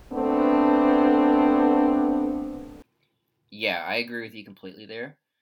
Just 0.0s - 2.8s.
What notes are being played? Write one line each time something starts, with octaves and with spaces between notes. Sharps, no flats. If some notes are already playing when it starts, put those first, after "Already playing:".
A3 B3 C4 D4